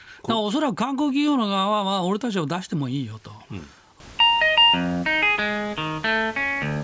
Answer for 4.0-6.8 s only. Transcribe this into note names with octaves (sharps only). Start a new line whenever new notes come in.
A#5
D#5
A#5
F2
D#4
G#4
G#3
D#3
A3
C#4
D2